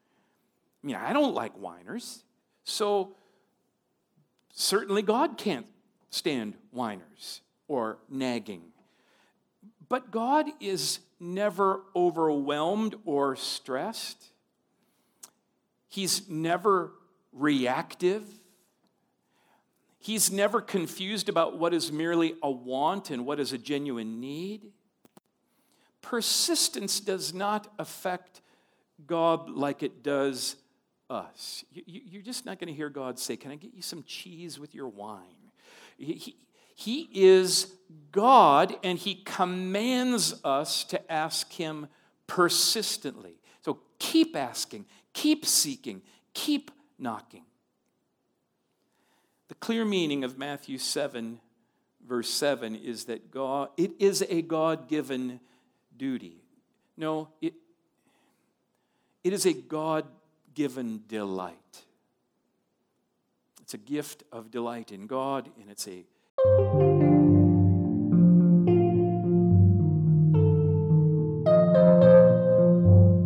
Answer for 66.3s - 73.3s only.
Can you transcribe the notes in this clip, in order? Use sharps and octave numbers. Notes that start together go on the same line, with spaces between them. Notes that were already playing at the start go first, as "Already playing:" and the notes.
C5
G2
G4
D3
F4
F3 D4
G2
G2
A2
F3
F3
A2 F4
A2
F3
G2
D#3
D#3
G2 A4
G2
D#3
A#2
F3 D#5
F3 C5
A#2 C5
A#2
F3
G2